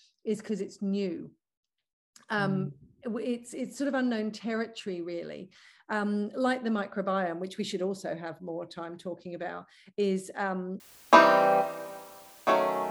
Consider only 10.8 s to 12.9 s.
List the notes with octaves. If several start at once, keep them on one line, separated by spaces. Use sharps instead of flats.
E3 G3 C4 D#4
D#3 F#3 A3 C#4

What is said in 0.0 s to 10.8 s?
is because it's new um, mm. it's it's sort of unknown territory really um, like the microbiome which we should also have more time talking about is um,